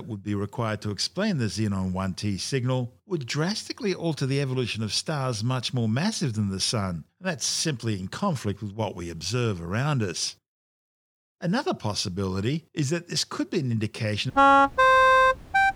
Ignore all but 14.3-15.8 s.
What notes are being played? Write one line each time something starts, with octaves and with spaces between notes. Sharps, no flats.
C#4
C5
G5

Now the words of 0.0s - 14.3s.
would be required to explain the Xenon 1T signal would drastically alter the evolution of stars much more massive than the Sun, and that's simply in conflict with what we observe around us. Another possibility is that this could be an indication